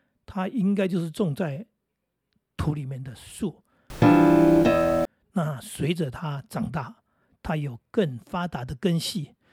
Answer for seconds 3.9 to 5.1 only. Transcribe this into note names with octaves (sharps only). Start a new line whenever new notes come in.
E3 F3 G3 D4
E2 D#5 E5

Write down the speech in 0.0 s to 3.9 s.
他应该就是种在土里面的树，